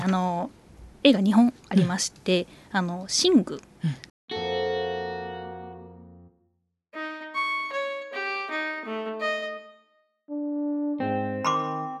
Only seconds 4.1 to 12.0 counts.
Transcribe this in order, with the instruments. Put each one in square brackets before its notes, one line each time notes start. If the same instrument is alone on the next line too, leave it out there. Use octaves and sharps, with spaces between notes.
[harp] F2 C#7 [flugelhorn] A#3 [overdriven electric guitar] F#4 [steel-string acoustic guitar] A4
[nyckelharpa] D#4
C#6
C#5
G4
D#4
A3
D#5
[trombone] D4
[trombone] G#2 [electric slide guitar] C4
[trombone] D#3 [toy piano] B5 C6 D6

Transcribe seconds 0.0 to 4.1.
あの 映画2本ありまして、あのシング、うん